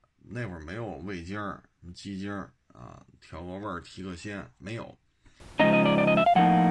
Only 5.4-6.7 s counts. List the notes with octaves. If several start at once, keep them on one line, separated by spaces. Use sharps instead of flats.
C#3 F3 G#3 C4 D#4 D#5
D#5
D5
D5
D#5
E5
F5
A2 F3 A#3 D#4 F#5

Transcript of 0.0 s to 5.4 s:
那会儿没有味精、鸡精啊，调个味儿、提个鲜，没有。